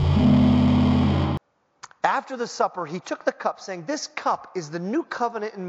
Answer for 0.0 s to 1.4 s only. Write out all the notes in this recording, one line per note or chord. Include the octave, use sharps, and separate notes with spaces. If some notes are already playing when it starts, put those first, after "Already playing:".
Already playing: F2 C#3
G#3 B3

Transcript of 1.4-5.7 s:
after the supper, he took the cup, saying, This cup is the new covenant in